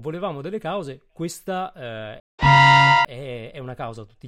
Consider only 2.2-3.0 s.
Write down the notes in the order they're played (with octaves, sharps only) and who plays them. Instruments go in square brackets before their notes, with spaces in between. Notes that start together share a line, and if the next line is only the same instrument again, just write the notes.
[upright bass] C#3 [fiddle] F5 B5 [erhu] A#5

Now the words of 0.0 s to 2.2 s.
volevamo delle cause, questa eh,